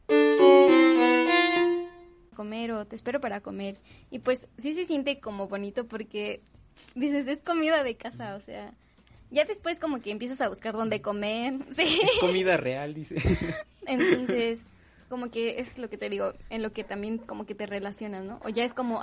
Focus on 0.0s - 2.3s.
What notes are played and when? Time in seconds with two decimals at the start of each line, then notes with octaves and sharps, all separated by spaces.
0.09 D4 A4
0.39 C#4 F#4
0.68 C4 E4
0.97 B3
1.28 F4
1.56 F4